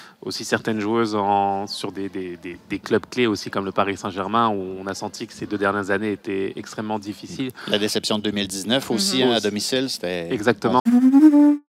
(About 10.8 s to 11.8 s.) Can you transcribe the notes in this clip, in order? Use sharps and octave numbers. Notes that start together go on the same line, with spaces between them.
A#3
B3
C4
C#4
D#4
D4